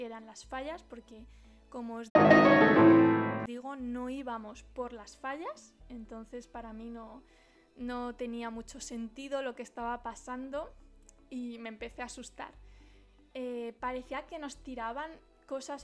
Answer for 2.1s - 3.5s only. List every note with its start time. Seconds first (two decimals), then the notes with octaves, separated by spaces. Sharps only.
2.15 G#1 G#2 D#3 D#4 D#5
2.25 E5
2.30 D#4 D#5
2.45 C#4 C#5
2.61 A3 A4
2.76 A2 E3 C4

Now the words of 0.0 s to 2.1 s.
eran las fallas porque, como os